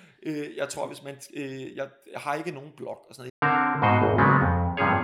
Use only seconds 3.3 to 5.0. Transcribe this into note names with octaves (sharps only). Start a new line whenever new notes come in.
D3 C4 A#4 C5 C#5
G#2 B2 F#4 C5 D#5
G#1 E2
C#3 F#3 G#3 B3 C4
F2
G2 C3 F3 C#4 G#4 C#5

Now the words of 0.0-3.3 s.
øh, jeg tror, hvis man... Øh, jeg, jeg har ikke nogen blog og sådan noget.